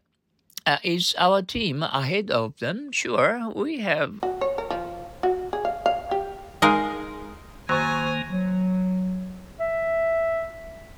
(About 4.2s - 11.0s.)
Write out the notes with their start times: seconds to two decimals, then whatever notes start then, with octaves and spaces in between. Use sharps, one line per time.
4.23 F#4
4.41 C#5
4.58 A#4
4.70 F3
5.23 F#4
5.53 G#4
5.65 F5
5.86 F5
6.11 G4
6.62 G#3 D#4 G#4 A#4 F5
7.69 D#3 F#3 A#3 C5 G#5 C#6 A6
8.28 F#3
9.60 E5